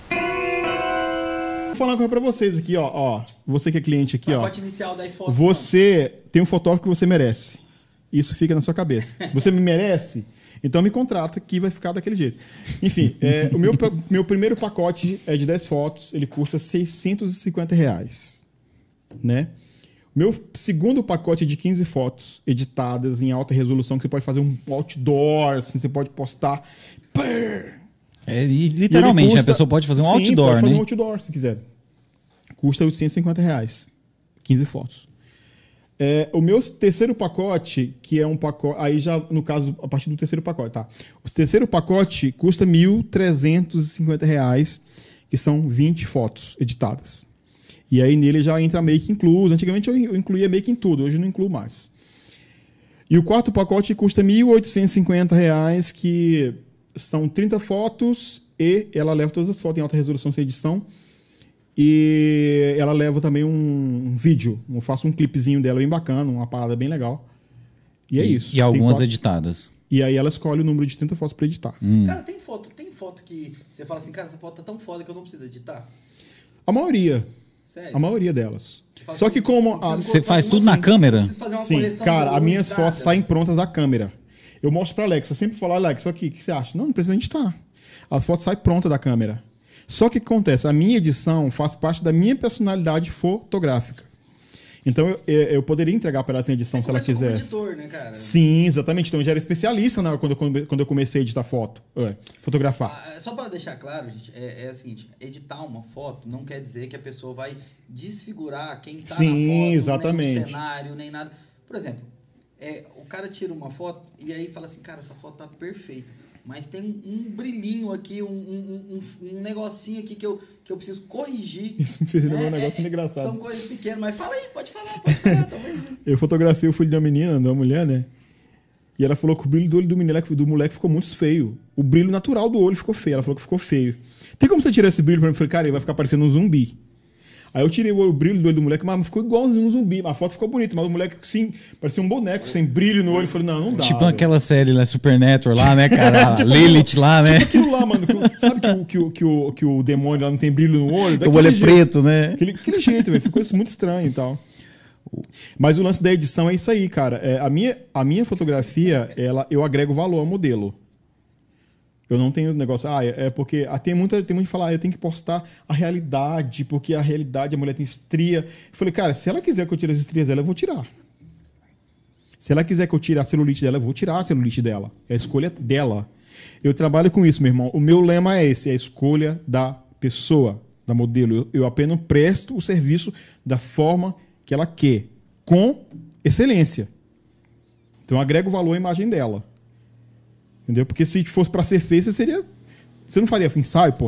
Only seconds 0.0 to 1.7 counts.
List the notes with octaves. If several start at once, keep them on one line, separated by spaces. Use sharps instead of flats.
F4 F#4 B4
E4 C5 F#5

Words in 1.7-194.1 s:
falar uma coisa pra vocês aqui, ó, ó. Você que é cliente aqui, ó. Pacote inicial 10 fotos. Você tem um fotógrafo que você merece. Isso fica na sua cabeça. Você me merece? Então me contrata que vai ficar daquele jeito. Enfim, é, o meu, meu primeiro pacote é de 10 fotos, ele custa 650 reais. Né? Meu segundo pacote é de 15 fotos editadas em alta resolução, que você pode fazer um outdoor, assim, você pode postar. É, literalmente, custa- a pessoa pode fazer um Sim, outdoor, pode fazer né? um outdoor, se quiser. Custa 850 reais. 15 fotos. É, o meu terceiro pacote, que é um pacote. Aí já, no caso, a partir do terceiro pacote, tá? O terceiro pacote custa 1.350 reais, que são 20 fotos editadas. E aí nele já entra make incluso. Antigamente eu in- eu incluía make em tudo, hoje eu não incluo mais. E o quarto pacote custa 1.850 reais, que são 30 fotos e ela leva todas as fotos em alta resolução sem edição. E ela leva também um, um vídeo. Eu faço um clipezinho dela bem bacana, uma parada bem legal. E é isso. E algumas quatro- editadas. E aí ela escolhe o número de 30 fotos para editar. Cara, tem foto, tem foto que você fala assim, cara, essa foto tá tão foda que eu não preciso editar. A maioria. Sério. A maioria delas. Faz Só que como. a- Você faz tudo na não câmera? Sim, cara, as minhas fotos saem prontas da câmera. Eu mostro pra Alexa, eu sempre falo, Alexa, aqui, o que você acha? Não, não precisa editar. As fotos saem prontas da câmera. Só que o que acontece? A minha edição faz parte da minha personalidade fotográfica. Então eu, eu- poderia entregar para ela sem edição Você se ela começou como quisesse. editor, né, cara? Sim, exatamente. Então eu já era especialista na, quando, eu quando eu comecei a editar foto, é, fotografar. Ah, Só para deixar claro, gente, é, é o seguinte: editar uma foto não quer dizer que a pessoa vai desfigurar quem tá Sim, na foto, exatamente. nem o cenário, nem nada. Por exemplo, é, o cara tira uma foto e aí fala assim, cara, essa foto tá perfeita. Mas tem um, um brilhinho aqui, um, um, um- negocinho aqui que eu, que eu preciso corrigir. Isso me fez lembrar um É, negócio é, muito engraçado. São coisas pequenas, mas fala aí, pode falar, pode falar, tá bom. Eu fotografei o filho de uma menina, de uma mulher, né? E ela falou que o brilho do olho do moleque, do moleque ficou muito feio. O brilho natural do olho ficou feio. Ela falou que ficou feio. Tem como você tirar esse brilho pra mim? Eu falei, cara, ele vai ficar parecendo um zumbi. Aí eu tirei o olho- o brilho do olho do moleque, mas ficou igualzinho um zumbi. A foto ficou bonita, mas o moleque, sim, parecia um boneco sem brilho no olho. Eu falei, não, não dá. tipo velho. aquela série lá, Supernatural lá, né, cara? Tipo, Lilith lá, né? Tipo aquilo lá, mano. que sabe que o, que, o, que, o, que o demônio lá não tem brilho no olho? o olho é jeito. preto, né? Aquele, aquele jeito, velho. Ficou isso muito estranho e tal. Mas o lance da edição é isso aí, cara. É, a, minha, a minha fotografia, ela, eu agrego valor ao modelo. Eu não tenho negócio. Ah, é é porque. ah, tem muita tem muito falar, ah, eu tenho que postar a realidade, porque a realidade, a mulher tem estria. Eu falei, cara, se ela quiser que eu tire as estrias dela, eu vou tirar. Se ela quiser que eu tire a celulite dela, eu vou tirar a celulite dela. É a escolha dela. Eu trabalho com isso, meu irmão. O meu lema é esse: é a escolha da pessoa, da modelo. Eu, eu apenas presto o serviço da forma que ela quer, com excelência. Então eu agrego valor à imagem dela. Entendeu? Porque se fosse para ser feio, você seria. Você não faria ensaio, pô.